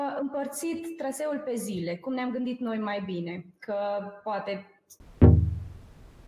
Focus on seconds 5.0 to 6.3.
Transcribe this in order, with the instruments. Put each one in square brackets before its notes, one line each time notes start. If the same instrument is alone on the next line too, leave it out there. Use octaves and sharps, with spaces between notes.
[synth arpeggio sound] E2 G#2 B2 D#3